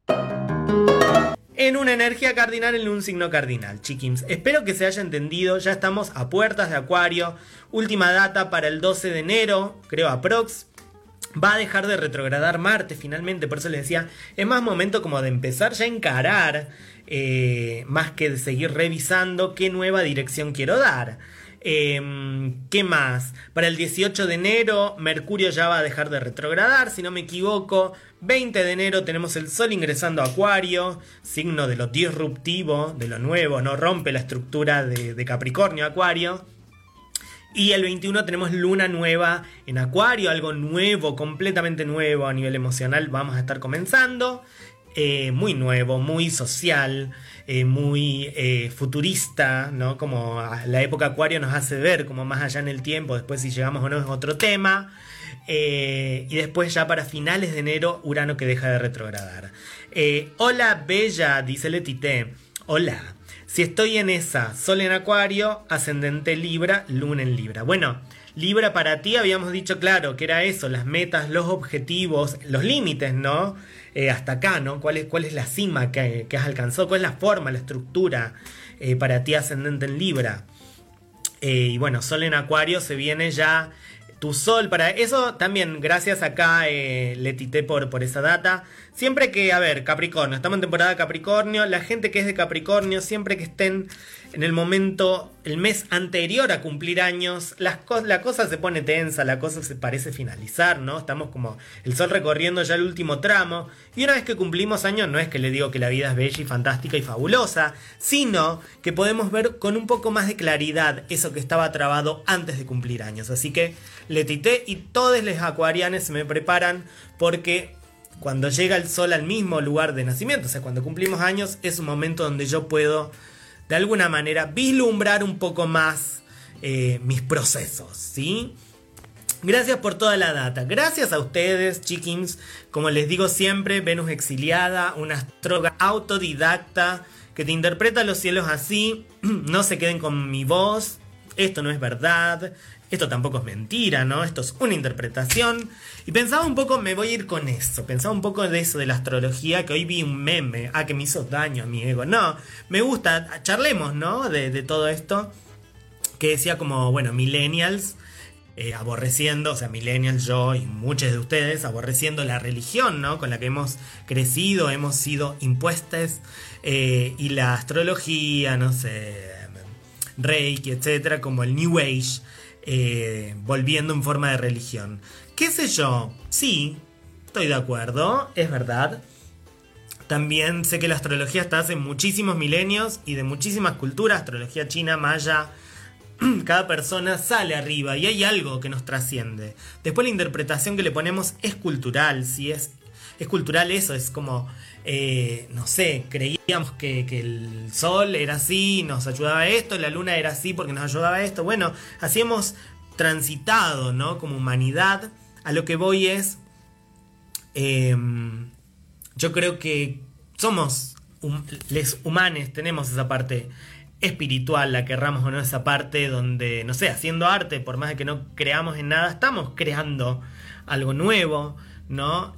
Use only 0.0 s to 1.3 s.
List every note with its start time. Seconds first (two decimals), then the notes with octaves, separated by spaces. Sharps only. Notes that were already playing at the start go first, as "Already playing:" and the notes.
0.10 C2 D#5
0.30 C2
0.49 D#2
0.69 G#3
0.88 D#2 C#5
1.01 D#5
1.08 D#2
1.15 E5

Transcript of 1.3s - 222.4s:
en una energía cardinal en un signo cardinal, chiquins. Espero que se haya entendido, ya estamos a puertas de Acuario, última data para el 12 de enero, creo aprox. Va a dejar de retrogradar Marte finalmente, por eso les decía, es más momento como de empezar ya a encarar, eh, más que de seguir revisando qué nueva dirección quiero dar. Em, ¿Qué más? Para el 18 de enero, Mercurio ya va a dejar de retrogradar, si no me equivoco. 20 de enero tenemos el Sol ingresando a Acuario, signo de lo disruptivo, de lo nuevo, no rompe la estructura de, de Capricornio Acuario. Y el 21 tenemos luna nueva en Acuario, algo nuevo, completamente nuevo a nivel emocional, vamos a estar comenzando. Eh, muy nuevo, muy social, eh, muy eh, futurista, ¿no? Como la época Acuario nos hace ver como más allá en el tiempo, después si llegamos o no es otro tema. y después ya para finales de enero, Urano que deja de retrogradar. Hola Bella, dice Letite. Hola. Si estoy en esa, Sol en Acuario, ascendente Libra, Luna en Libra. Bueno, Libra para ti habíamos dicho claro que era eso, las metas, los objetivos, los límites, ¿no? Eh, hasta acá, ¿no? ¿Cuál es, cuál es la cima que, has alcanzado? ¿Cuál es la forma, la estructura eh, para ti ascendente en Libra? Eh, y bueno, Sol en Acuario se viene ya tu sol para eso también gracias acá eh, le tité por, por esa data siempre que a ver Capricornio estamos en temporada Capricornio la gente que es de Capricornio siempre que estén en el momento el mes anterior a cumplir años las la cosa se pone tensa la cosa se parece finalizar no estamos como el sol recorriendo ya el último tramo y una vez que cumplimos años no es que le digo que la vida es bella y fantástica y fabulosa sino que podemos ver con un poco más de claridad eso que estaba trabado antes de cumplir años. Así que Letité y todos los acuarianes se me preparan porque cuando llega el sol al mismo lugar de nacimiento, o sea, cuando cumplimos años, es un momento donde yo puedo, de alguna manera, vislumbrar un poco más eh, mis procesos, ¿sí? Gracias por toda la data. Gracias a ustedes, chickens. Como les digo siempre, Venus exiliada, una astróloga autodidacta que te interpreta los cielos así. No se queden con mi voz. Esto no es verdad. Esto tampoco es mentira, ¿no? Esto es una interpretación. Y pensaba un poco, me voy a ir con eso. Pensaba un poco de eso de la astrología, que hoy vi un meme. Ah, que me hizo daño a mi ego. No, me gusta, charlemos, ¿no? De, todo esto. Que decía como, bueno, millennials. Eh, aborreciendo, o sea, millennials, yo y muchos de ustedes, aborreciendo la religión, ¿no? Con la que hemos crecido, hemos sido impuestas, eh, y la astrología, no sé, Reiki, etcétera, como el New Age, eh, volviendo en forma de religión. ¿Qué sé yo? Sí, estoy de acuerdo, es verdad. También sé que la astrología está hace muchísimos milenios y de muchísimas culturas, astrología china, maya, cada persona sale arriba y hay algo que nos trasciende. Después la interpretación que le ponemos es cultural, si es, es cultural eso, es como eh, no sé, creíamos que, el sol era así, nos ayudaba esto, la luna era así porque nos ayudaba esto. Bueno, así hemos transitado, ¿no? Como humanidad. A lo que voy es, em, yo creo que somos les humanos, tenemos esa parte espiritual, la querramos o no, esa parte donde, no sé, haciendo arte, por más de que no creamos en nada, estamos creando algo nuevo, ¿no?